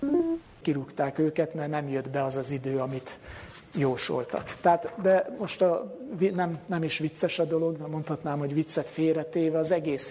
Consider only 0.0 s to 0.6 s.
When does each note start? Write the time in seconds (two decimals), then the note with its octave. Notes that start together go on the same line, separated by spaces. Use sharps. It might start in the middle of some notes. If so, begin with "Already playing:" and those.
0.03 C#4
0.08 D4
0.14 F4
0.20 E4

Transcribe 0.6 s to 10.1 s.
kirúgták őket, mert nem jött be az az idő, amit jósoltak. Tehát, de most a, nem, nem is vicces a dolog, de mondhatnám, hogy viccet félretéve, az egész